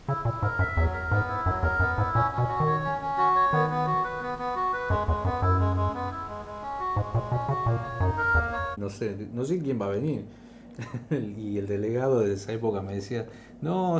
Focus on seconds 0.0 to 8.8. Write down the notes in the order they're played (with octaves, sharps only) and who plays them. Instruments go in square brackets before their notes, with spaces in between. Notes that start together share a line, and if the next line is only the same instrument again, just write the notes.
[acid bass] C#3 [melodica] E4
[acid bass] A#2 [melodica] E4
[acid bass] G#2 [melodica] A#4
[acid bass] F#2 [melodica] E5
[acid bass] E2 [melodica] F#3
[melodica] A#4
[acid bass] G#2 [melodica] B3
[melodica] E4
[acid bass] F#2 [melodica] F#3
[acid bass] E2 [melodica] A#4
[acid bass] F#2 [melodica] B3
[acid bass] G#2 [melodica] E4
[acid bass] A#2 [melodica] C#4
[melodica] C#4
[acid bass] B2
[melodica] F#4
[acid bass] D#3
[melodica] C#5
C#4
C#4
F#4
C#5
[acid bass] D#3 [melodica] B3
[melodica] B3
F#4
B4
B3
B3
F#4
B4
[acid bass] F#2 [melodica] G#3
[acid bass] E2 [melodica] G#3
[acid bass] F#2 [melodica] B3
[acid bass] F#2 [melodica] E4
[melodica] G#3
G#3
B3
E4
G#3
G#3
C#4
F#4
[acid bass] G#2 [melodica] G#3
[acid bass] A#2 [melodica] G#3
[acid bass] B2 [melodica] C#4
[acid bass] C#3 [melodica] F#4
[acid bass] A#2 [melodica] A#3
[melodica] C#5
[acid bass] F#2 [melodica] D#4
[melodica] A#4
[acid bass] E2 [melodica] A#3
[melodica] C#5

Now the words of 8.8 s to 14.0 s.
no sé, no sé quién va a venir. y el delegado de esa época me decía, no,